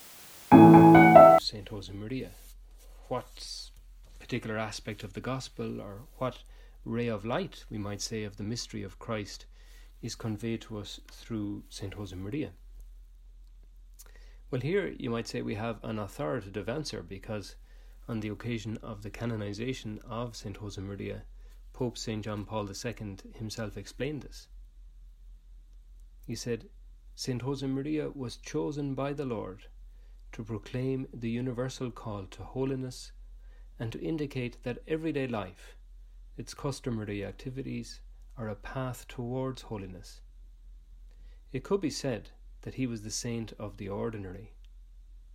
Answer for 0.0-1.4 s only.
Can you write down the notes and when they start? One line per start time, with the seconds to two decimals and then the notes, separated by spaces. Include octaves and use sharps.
0.52 A2 E3 G#5
0.74 G#5
0.95 F#5
1.15 E5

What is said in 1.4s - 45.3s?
St. Josemaria? What particular aspect of the gospel or what ray of light, we might say, of the mystery of Christ is conveyed to us through St. Josemaria? Well, here you might say we have an authoritative answer because on the occasion of the canonization of St. Josemaria, Pope St. John Paul II himself explained this. He said, St. Josemaria was chosen by the Lord to proclaim the universal call to holiness and to indicate that everyday life, its customary activities, are a path towards holiness. It could be said that he was the saint of the ordinary.